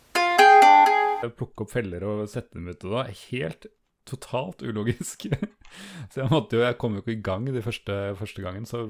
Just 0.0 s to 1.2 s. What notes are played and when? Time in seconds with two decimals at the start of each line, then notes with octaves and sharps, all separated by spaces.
0.15 F4 F5
0.38 G#4 G5
0.62 D4
0.86 G#4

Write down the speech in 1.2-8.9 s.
plukke opp feller og sette dem ut. Og var helt totalt ulogisk. så jeg måtte jo, jeg kom jo ikke i gang de første, første gangen, så